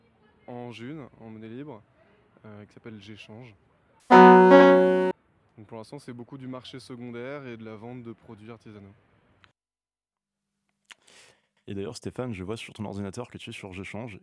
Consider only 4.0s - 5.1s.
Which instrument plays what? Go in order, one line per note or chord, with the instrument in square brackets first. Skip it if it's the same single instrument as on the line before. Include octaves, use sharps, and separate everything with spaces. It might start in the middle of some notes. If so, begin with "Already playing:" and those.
[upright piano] F#3 [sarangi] B3
[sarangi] C#4